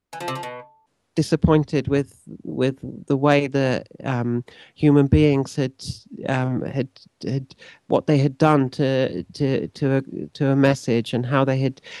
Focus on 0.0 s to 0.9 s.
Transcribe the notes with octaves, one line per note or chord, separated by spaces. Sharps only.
E3
F3
C3
F3
B2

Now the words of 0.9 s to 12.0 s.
disappointed with with the way that um, human beings had um, had had what they had done to to to a, to a message and how they had